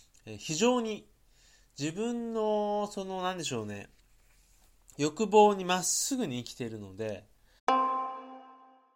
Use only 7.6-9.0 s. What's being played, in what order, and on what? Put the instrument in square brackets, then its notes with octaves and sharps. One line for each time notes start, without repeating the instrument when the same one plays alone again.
[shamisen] C4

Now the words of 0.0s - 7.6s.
えー、非常に自分の、その、なんでしょうね、欲望にまっすぐに生きているので、